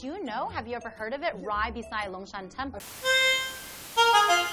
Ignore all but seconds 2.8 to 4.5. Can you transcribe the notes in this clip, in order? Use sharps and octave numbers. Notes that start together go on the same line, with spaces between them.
C5
A#4
G#4
F4